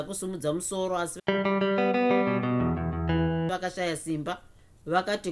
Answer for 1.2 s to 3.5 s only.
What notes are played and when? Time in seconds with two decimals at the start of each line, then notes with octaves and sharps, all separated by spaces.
1.28 G3
1.45 G3
1.61 G3
1.78 B3
1.94 B3
2.11 G3
2.27 B2
2.43 B2
2.60 E2
2.77 E2
2.93 E2
3.09 E3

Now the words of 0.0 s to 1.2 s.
kusumudza musoro asi